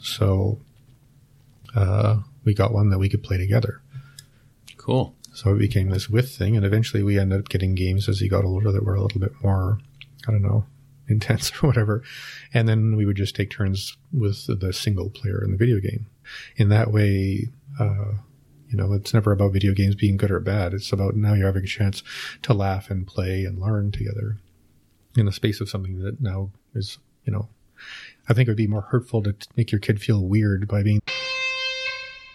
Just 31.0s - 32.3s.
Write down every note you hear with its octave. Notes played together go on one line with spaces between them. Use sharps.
C5